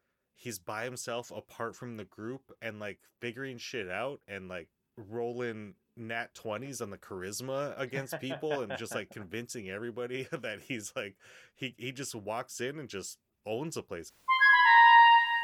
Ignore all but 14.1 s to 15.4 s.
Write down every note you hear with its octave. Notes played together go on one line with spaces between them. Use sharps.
C6
G#6
B5
A#5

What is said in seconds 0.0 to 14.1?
he's by himself apart from the group and like figuring shit out and like rolling nat 20s on the charisma against people and just like convincing everybody that he's like he he just walks in and just owns a place.